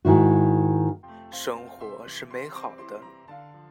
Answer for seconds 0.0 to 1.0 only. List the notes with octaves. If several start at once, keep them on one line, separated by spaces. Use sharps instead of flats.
G#2 D#3 E4 F#4